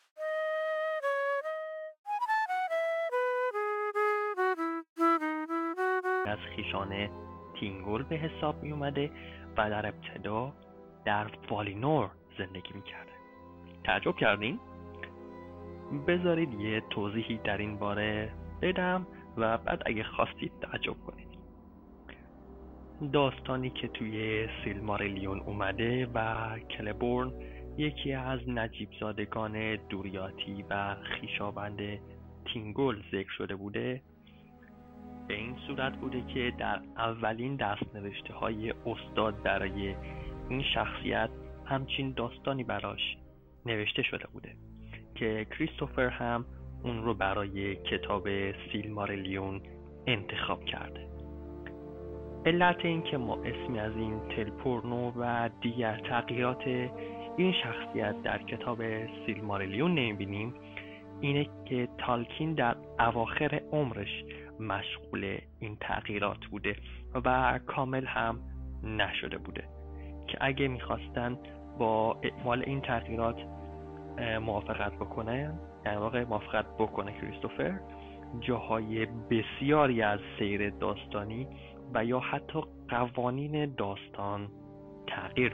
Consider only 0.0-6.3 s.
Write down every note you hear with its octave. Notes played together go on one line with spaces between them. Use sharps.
D#5
C#5
D#5
G#5
B5
A5
F#5
E5
B4
G#4
G#4
F#4
E4
E4
D#4
E4
F#4
F#4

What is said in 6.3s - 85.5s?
از خیشان تینگول به حساب می اومده و در ابتدا در والینور زندگی می کرده تعجب کردین؟ بذارید یه توضیحی در این باره بدم و بعد اگه خواستید تعجب کنید داستانی که توی سیلماریلیون اومده و کلبورن یکی از نجیب زادگان دوریاتی و خیشابند تینگول ذکر شده بوده. به این صورت بوده که در اولین دستنوشته های استاد برای این شخصیت همچین داستانی براش نوشته شده بوده که کریستوفر هم اون رو برای کتاب سیلمارلیون انتخاب کرده. علت این که ما اسمی از این تلپورنو و دیگر تغییرات این شخصیت در کتاب سیلمارلیون نمی‌بینیم؟ اینه که تالکین در اواخر عمرش مشغول این تغییرات بوده و کامل هم نشده بوده که اگه می‌خواستن با اعمال این تغییرات موافقت بکنه در واقع موافقت بکنه کریستوفر جاهای بسیاری از سیر داستانی و یا حتی قوانین داستان تغییر